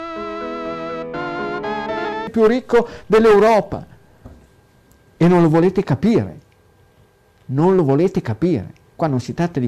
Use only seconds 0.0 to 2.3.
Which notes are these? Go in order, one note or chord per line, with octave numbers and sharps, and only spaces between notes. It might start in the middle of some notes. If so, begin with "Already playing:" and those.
Already playing: E4
G#3
B3
E3
B3
D3 F4
G#3
A3 G#4
E4 A4
F4
G#4
A4